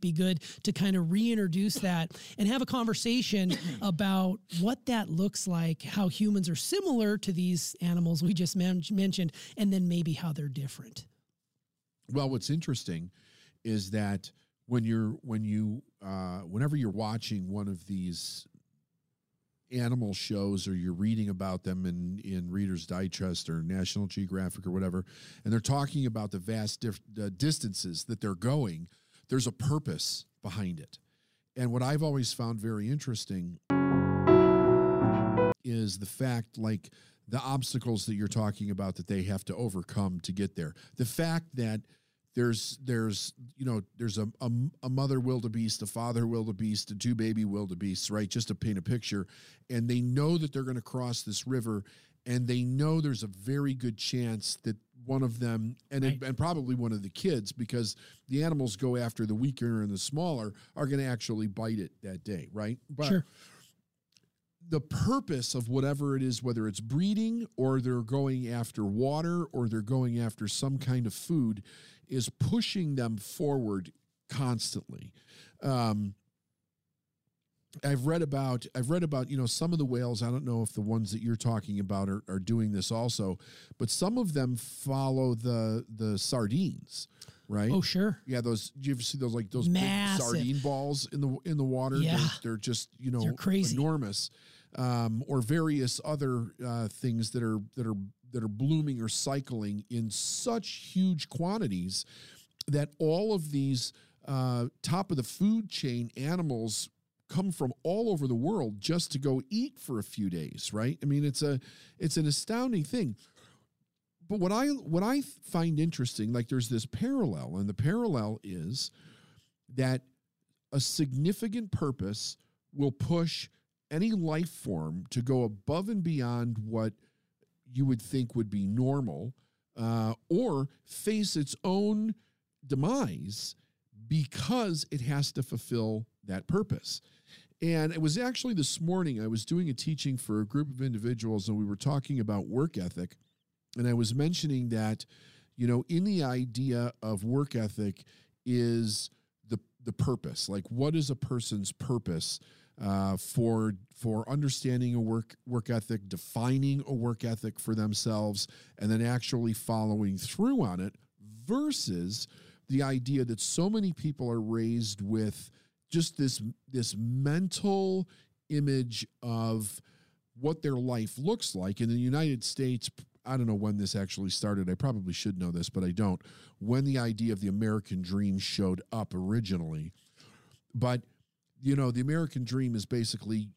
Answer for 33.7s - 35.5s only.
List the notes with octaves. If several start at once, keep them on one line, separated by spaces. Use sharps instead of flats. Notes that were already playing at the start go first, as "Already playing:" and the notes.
Already playing: F#1 F#2 C#3 C#4
F#1 F#2 C#3
B1 B2 F#3 E4
B1 B2 F#3
B1 A2 F#3
B4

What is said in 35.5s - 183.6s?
is the fact, like the obstacles that you're talking about that they have to overcome to get there. The fact that there's there's you know there's a, a, a mother wildebeest a father wildebeest and two baby wildebeests right just to paint a picture and they know that they're going to cross this river and they know there's a very good chance that one of them and Right. it, and probably one of the kids because the animals go after the weaker and the smaller are going to actually bite it that day right but Sure. the purpose of whatever it is, whether it's breeding or they're going after water or they're going after some kind of food, is pushing them forward constantly. Um, I've read about I've read about you know some of the whales. I don't know if the ones that you're talking about are, are doing this also, but some of them follow the the sardines, right? Oh, sure. Yeah, those. Do you ever see those like those big sardine balls in the in the water? Yeah. they're, they're just you know They're crazy. enormous, um, or various other uh, things that are that are that are blooming or cycling in such huge quantities that all of these uh, top of the food chain animals come from all over the world just to go eat for a few days right? I mean it's a it's an astounding thing. But what I what I find interesting, like there's this parallel, and the parallel is that a significant purpose will push any life form to go above and beyond what you would think would be normal, uh, or face its own demise because it has to fulfill that purpose. And it was actually this morning I was doing a teaching for a group of individuals, and we were talking about work ethic. And I was mentioning that, you know, in the idea of work ethic is the the purpose. Like, what is a person's purpose uh, for for understanding a work work ethic, defining a work ethic for themselves, and then actually following through on it, versus the idea that so many people are raised with just this this mental image of what their life looks like in the United States. I don't know when this actually started. I probably should know this, but I don't. When the idea of the American dream showed up originally, but you know, the American dream is basically